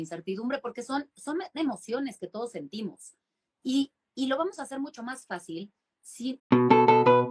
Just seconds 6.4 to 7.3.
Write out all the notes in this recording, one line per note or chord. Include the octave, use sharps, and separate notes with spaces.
B2
B2 A4
B2 A4
B2 B4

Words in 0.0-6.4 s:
incertidumbre, porque son, son emociones que todos sentimos. Y, lo vamos a hacer mucho más fácil si,